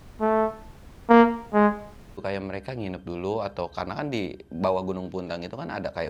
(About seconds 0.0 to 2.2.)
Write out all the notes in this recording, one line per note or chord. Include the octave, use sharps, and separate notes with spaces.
A3
A#3
G#3